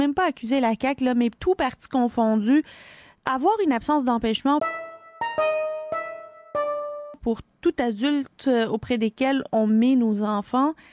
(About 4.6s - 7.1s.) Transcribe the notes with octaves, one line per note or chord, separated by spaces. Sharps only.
E5
A#5
D#5
E5
D5